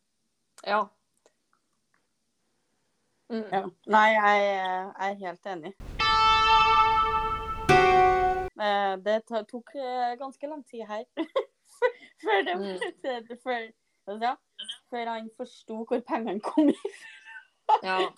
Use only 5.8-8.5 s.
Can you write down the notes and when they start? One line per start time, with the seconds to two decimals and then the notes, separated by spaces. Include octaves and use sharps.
6.00 A4 D6
7.69 F#4 G4 C5 F#5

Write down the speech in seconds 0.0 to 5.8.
ja. Mm. Ja. Nei, jeg, jeg er helt enig.